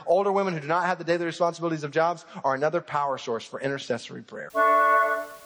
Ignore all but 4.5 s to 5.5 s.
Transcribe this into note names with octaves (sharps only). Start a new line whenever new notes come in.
D4 A4 E5 C#6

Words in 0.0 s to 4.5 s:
Older women who do not have the daily responsibilities of jobs are another power source for intercessory prayer.